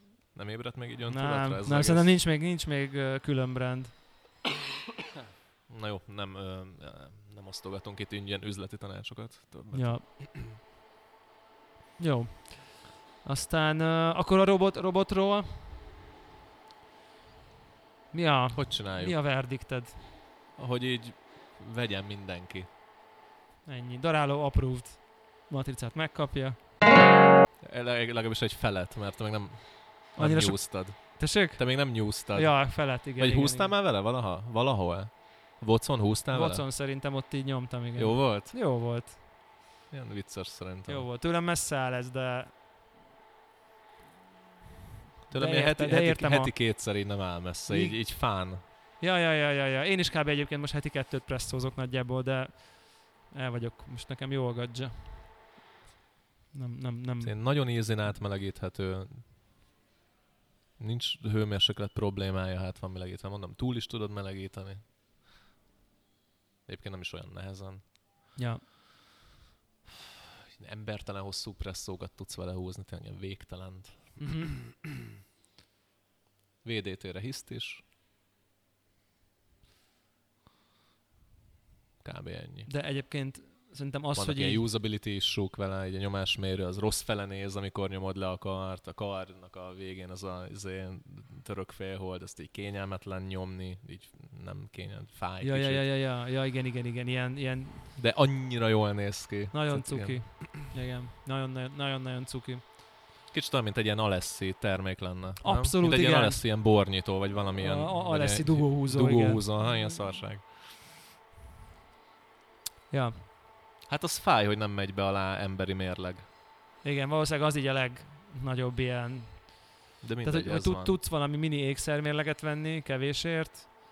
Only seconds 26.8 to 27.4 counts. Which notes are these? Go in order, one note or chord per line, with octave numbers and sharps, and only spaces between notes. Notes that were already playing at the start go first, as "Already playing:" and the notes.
C#3 F#3 G#3 A#3 C#4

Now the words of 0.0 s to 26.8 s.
Nem ébredt még így öntudatra nem, ez nem szerintem nincs még, nincs még külön brand. Na jó, nem, ö, nem osztogatunk itt ingyen üzleti tanácsokat. Többet. Ja. Jó. Aztán uh, akkor a robot, robotról. Mi a, Hogy csináljuk? mi a verdikted? Hogy így vegyen mindenki. Ennyi. Daráló approved. Matricát megkapja.